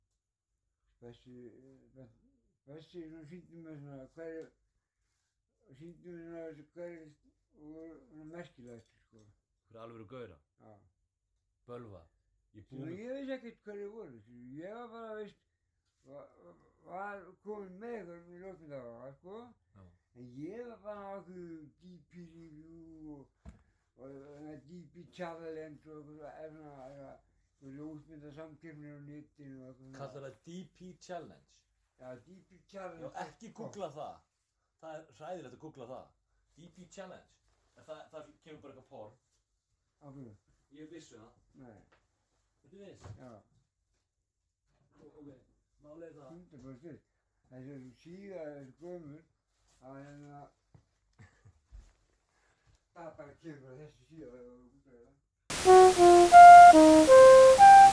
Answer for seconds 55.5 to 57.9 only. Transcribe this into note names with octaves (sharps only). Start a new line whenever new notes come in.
F#4
F4
F5
D#4
C5
G5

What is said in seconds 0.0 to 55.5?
þessi, þessi sem síndi mér svona hverju, síndi mér svona hverju voru merkilegt, sko. fyrir alveg gauðra Já. bölva Svo ég veist ekkert hverju voru, skilur. ég var bara, veist, var, var komin með ykkur í lókmyndagáða, sko, Já. en ég var bara á okkur DP Review og, og uh, DP Challenge og eitthvað svona, eitthvað, og ljósmyndasamkefnir á netinu og eitthvað. kallar það DP Challenge Já, DP Challenge. já, ekki googla það það er hræðilegt að googla það DP Challenge En það, það kemur bara eitthvað porn Á hverju? ég vissu það, Nei, er viss já, ok, málið er það. 100%. Þessi eru síðan gömur, að hérna, það bara kemur að þessi síðan